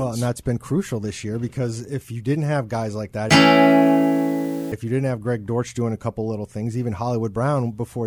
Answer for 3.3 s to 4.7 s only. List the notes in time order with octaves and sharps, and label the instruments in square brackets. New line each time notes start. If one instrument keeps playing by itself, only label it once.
[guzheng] E3 A3 C#4 E4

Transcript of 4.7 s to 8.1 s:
if you didn't have Greg Dortch doing a couple little things, even Hollywood Brown before